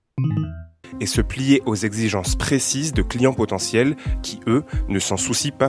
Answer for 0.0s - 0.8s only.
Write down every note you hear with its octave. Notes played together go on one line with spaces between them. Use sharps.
C3
D#3
G#2
D#3
E2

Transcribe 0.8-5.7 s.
et se plier aux exigences précises de clients potentiels qui, eux, ne s'en soucient pas